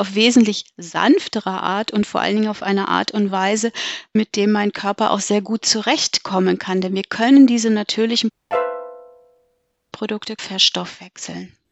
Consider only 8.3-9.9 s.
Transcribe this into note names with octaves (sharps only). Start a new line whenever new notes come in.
B4 C5 E5 F5 A5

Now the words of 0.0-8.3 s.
auf wesentlich sanftere Art und vor allen Dingen auf eine Art und Weise, mit dem mein Körper auch sehr gut zurechtkommen kann. Denn wir können diese natürlichen